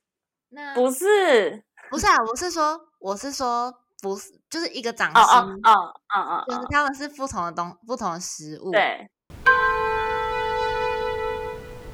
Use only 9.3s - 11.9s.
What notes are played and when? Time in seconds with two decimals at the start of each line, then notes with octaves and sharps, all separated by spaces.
9.46 A4 B4 C6 G6